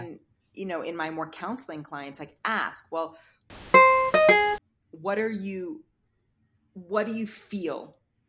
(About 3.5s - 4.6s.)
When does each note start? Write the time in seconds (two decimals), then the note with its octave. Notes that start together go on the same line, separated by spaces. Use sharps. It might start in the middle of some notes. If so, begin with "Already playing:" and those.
3.74 C5
4.14 D#5
4.29 G#4